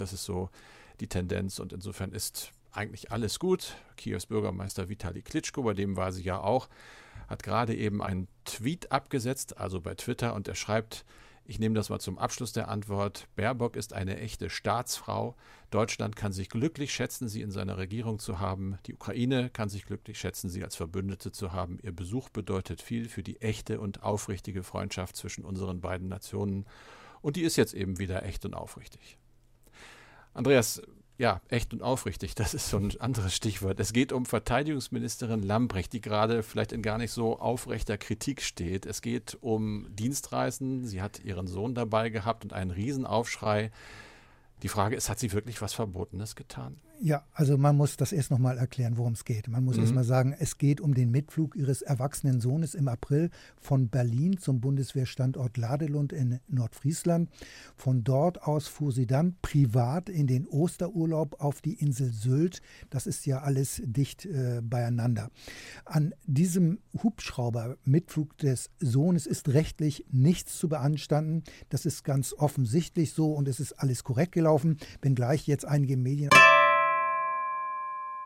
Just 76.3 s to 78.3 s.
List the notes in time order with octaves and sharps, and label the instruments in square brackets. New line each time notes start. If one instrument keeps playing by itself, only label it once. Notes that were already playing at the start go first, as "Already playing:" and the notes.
[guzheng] D5 E5 [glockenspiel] C6 G#6 D7